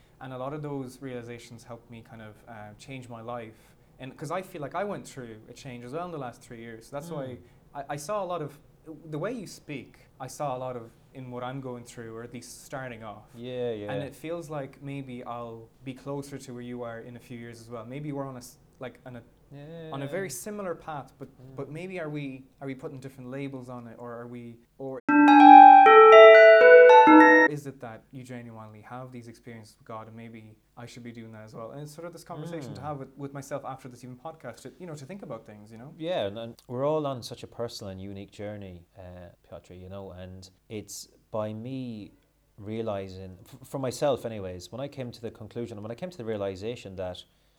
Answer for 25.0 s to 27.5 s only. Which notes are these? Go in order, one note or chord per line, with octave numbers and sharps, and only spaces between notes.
D4
G#5
G5
A4
E5
F#6
B4
A5
D#4
A#6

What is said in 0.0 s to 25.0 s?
and a lot of those realizations helped me kind of uh, change my life, and because I feel like I went through a change as well in the last three years. That's why Mm. I, I saw a lot of the way you speak. I saw a lot of in what I'm going through, or at least starting off. Yeah, yeah. And it feels like maybe I'll be closer to where you are in a few years as well. Maybe we're on a like on a yeah. on a very similar path, but Mm. but maybe are we are we putting different labels on it, or are we, or